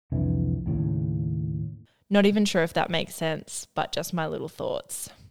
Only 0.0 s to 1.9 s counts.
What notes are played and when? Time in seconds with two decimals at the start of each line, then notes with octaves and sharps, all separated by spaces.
0.12 C2 F2 D3 E3
0.66 D#2 A2 C#3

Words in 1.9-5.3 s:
Not even sure if that makes sense, but just my little thoughts.